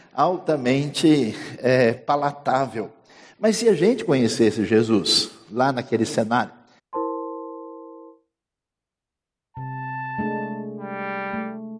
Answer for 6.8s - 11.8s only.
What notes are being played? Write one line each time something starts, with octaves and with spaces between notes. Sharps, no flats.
E4 A#4 C5 A5 C6
C3 A5
G#3 A3 D4
G3
A3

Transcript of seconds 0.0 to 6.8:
Altamente é, palatável. Mas se a gente conhecesse Jesus lá naquele cenário